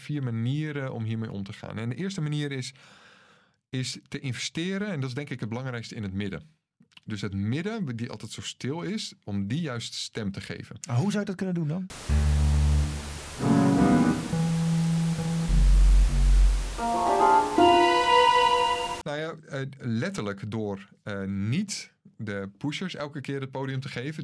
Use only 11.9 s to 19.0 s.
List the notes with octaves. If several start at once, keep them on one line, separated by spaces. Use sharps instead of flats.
D2
A#2 C#3 E3 F#3 G#3 A3
D#2 D#3 E3 G3 A#3 B3
E3
E3
F#1
F#1
A#3
F3 A3
D4 G4 E5 G#5
G#4 A4 C5 F5
F4 B4 A#5 B5